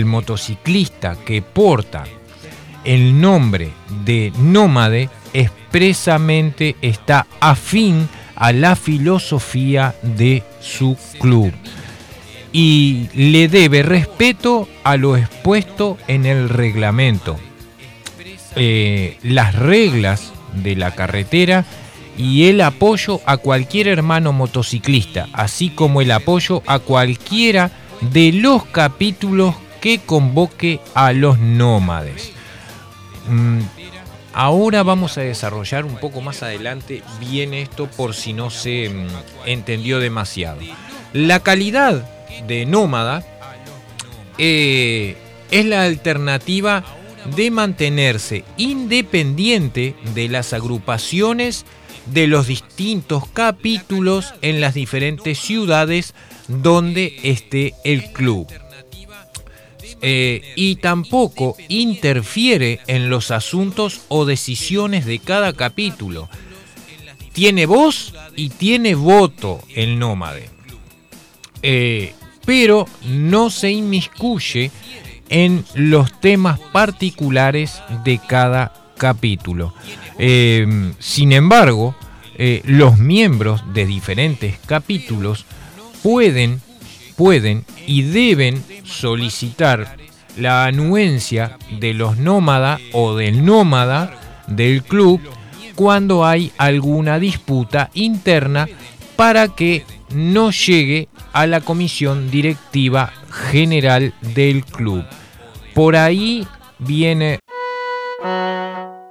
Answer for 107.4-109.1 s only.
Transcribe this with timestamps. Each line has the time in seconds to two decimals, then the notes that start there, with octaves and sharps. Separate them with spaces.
107.51 B4
108.22 F#3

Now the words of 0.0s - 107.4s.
motociclista que porta el nombre de nómade expresamente está afín a la filosofía de su club y le debe respeto a lo expuesto en el reglamento, eh, las reglas de la carretera y el apoyo a cualquier hermano motociclista, así como el apoyo a cualquiera de los capítulos que convoque a los nómades. Mm, Ahora vamos a desarrollar un poco más adelante bien esto por si no se mm, entendió demasiado. La calidad de nómada eh, es la alternativa de mantenerse independiente de las agrupaciones de los distintos capítulos en las diferentes ciudades donde esté el club. Eh, y tampoco interfiere en los asuntos o decisiones de cada capítulo. Tiene voz y tiene voto el nómade. Eh, pero no se inmiscuye en los temas particulares de cada capítulo. Eh, sin embargo, los miembros de diferentes capítulos pueden, pueden y deben solicitar la anuencia de los nómada o del nómada del club cuando hay alguna disputa interna para que no llegue a la comisión directiva general del club. Por ahí viene